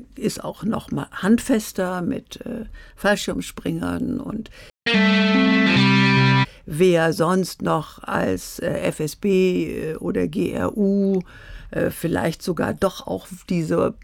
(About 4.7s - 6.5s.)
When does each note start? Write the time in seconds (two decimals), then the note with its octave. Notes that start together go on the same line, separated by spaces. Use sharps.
4.87 A#3
4.94 G3 A3
5.35 C4
5.66 F3
5.76 C3 G3
6.17 C3